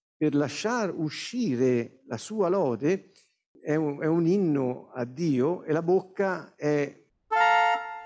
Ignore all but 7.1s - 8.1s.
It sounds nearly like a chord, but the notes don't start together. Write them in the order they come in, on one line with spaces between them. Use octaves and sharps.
A4 F5 A#5